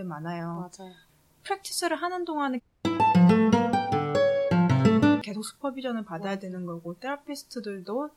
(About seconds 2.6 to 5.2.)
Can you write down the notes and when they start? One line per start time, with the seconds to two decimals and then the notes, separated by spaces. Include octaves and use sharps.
2.85 E4
3.00 A5
3.15 F3
3.29 A3
3.52 A#3
3.73 G5
3.92 D3
4.15 C#5
4.51 F3
4.69 C3
4.85 A3
5.02 D4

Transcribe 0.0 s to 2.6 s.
많아요. 맞아요. 프랙티스를 하는 동안은